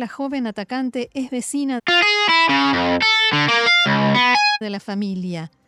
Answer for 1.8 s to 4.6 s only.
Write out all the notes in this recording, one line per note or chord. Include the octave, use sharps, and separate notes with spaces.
F4
G#4
E4
C#3
F2
A4
D3
A#3
F5
C#2
B3
G#5